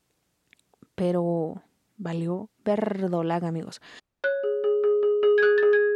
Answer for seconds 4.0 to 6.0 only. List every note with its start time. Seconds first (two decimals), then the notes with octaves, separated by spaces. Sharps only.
4.24 C#5 F#6
4.43 G#4
4.64 G#4
4.84 G#4
5.03 G#4
5.23 G#4
5.38 G#6
5.42 G#4 F#6
5.58 A6
5.63 G#4
5.73 G#6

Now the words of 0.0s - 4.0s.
Pero valió verdolaga, amigos,